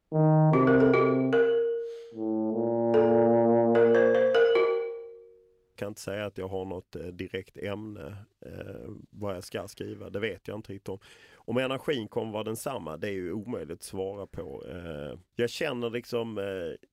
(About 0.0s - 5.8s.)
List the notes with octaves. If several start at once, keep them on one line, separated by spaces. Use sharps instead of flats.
D#3
C3 F#4
A#4
A4
C3 F#4
A#4
A2
A#2
A4
A#4
C5
C5
A#4
F#4